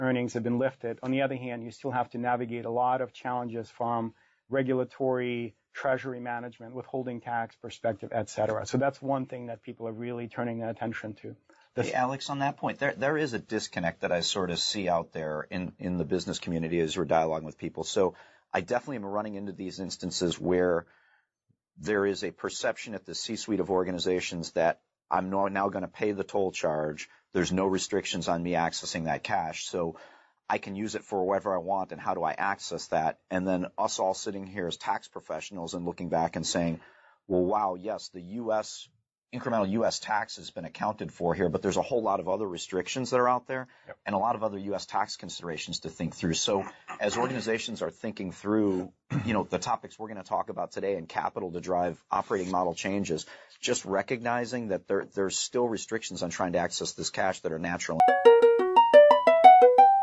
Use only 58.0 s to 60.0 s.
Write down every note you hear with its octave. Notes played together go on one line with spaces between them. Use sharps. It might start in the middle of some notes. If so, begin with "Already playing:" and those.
Already playing: F#5
C#5
A#4
A#4
F#4
A#5
D5
B5
E5
F#5
B4
G5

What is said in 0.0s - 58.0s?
earnings have been lifted. On the other hand, you still have to navigate a lot of challenges from regulatory, treasury management, withholding tax perspective, et cetera. So that's one thing that people are really turning their attention to. Hey, Alex, on that point, there there is a disconnect that I sort of see out there in, in the business community as we're dialoguing with people. So I definitely am running into these instances where there is a perception at the C-suite of organizations that I'm now going to pay the toll charge. There's no restrictions on me accessing that cash. So I can use it for whatever I want and how do I access that? And then us all sitting here as tax professionals and looking back and saying, well, wow, yes, the U.S incremental U.S. tax has been accounted for here, but there's a whole lot of other restrictions that are out there yep. and a lot of other U.S. tax considerations to think through. So as organizations are thinking through, you know, the topics we're going to talk about today and capital to drive operating model changes, just recognizing that there, there's still restrictions on trying to access this cash that are natural